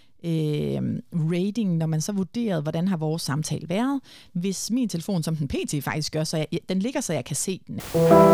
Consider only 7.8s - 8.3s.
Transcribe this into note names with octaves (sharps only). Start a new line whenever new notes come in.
E3
G3 E4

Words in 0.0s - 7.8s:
øh, rating, når man så vurderede, hvordan har vores samtale været. Hvis min telefon, som den pt. faktisk gør, så jeg, den ligger, så jeg kan se den.